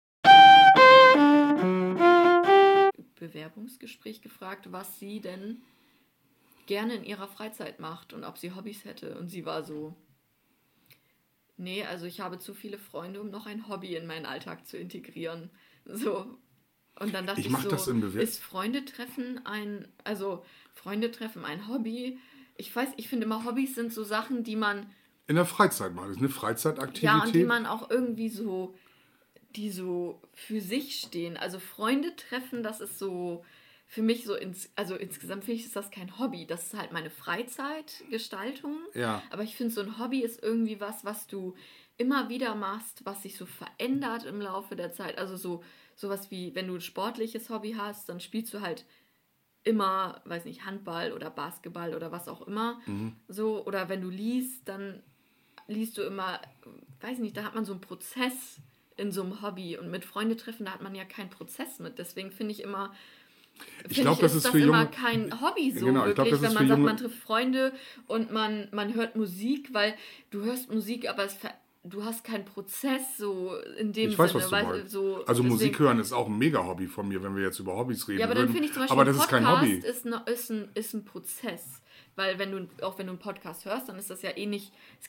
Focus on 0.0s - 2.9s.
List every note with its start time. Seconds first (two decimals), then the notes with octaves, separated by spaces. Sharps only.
0.25 G5
0.77 C5
1.17 D4
1.59 F#3
1.98 F4
2.44 G4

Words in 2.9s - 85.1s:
Bewerbungsgespräch gefragt, was sie denn gerne in ihrer Freizeit macht und ob sie Hobbys hätte. Und sie war so, nee, also ich habe zu viele Freunde, um noch ein Hobby in meinen Alltag zu integrieren. So. Und dann dachte ich, ich so, das ist Freundetreffen ein, also Freundetreffen ein Hobby? Ich weiß, ich finde immer, Hobbys sind so Sachen, die man in der Freizeit macht. Das ist eine Freizeitaktivität. Ja, und die man auch irgendwie so, die so für sich stehen. Also Freunde treffen, das ist so für mich so, ins, also insgesamt finde ich, ist das kein Hobby. Das ist halt meine Freizeitgestaltung. Ja. Aber ich finde, so ein Hobby ist irgendwie was, was du immer wieder machst, was sich so verändert im Laufe der Zeit. Also so sowas wie, wenn du ein sportliches Hobby hast, dann spielst du halt immer, weiß nicht, Handball oder Basketball oder was auch immer. Mhm. So, oder wenn du liest, dann liest du immer, weiß nicht, da hat man so einen Prozess in so einem Hobby und mit Freunde treffen, da hat man ja keinen Prozess mit. Deswegen finde ich immer, ich glaube, das ist, das für immer junge, kein Hobby so genau, wirklich, glaub, wenn man sagt, man trifft Freunde und man, man hört Musik, weil du hörst Musik, aber es ver du hast keinen Prozess so in dem ich weiß, Sinne. Was du weil, so, also Musik hören ist auch ein Mega-Hobby von mir, wenn wir jetzt über Hobbys reden. Ja, aber dann finde ich zum Beispiel, aber das Podcast ist kein Hobby. Ist, ne, ist, ein, ist ein Prozess. Weil wenn du, auch wenn du einen Podcast hörst, dann ist das ja ähnlich, es